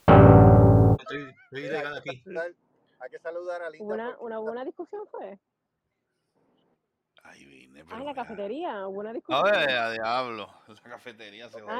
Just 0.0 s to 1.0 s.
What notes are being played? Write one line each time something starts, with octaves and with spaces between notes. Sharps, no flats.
A1 F#2 D3 F#3 G3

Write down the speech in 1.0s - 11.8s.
estoy, estoy aquí. que saludar, hay que saludar a Linda. ¿Hubo una, una buena discusión fue? Ahí vine. Ah, pero en la cafetería, hubo una discusión. Ay, a diablo. Esa cafetería se va.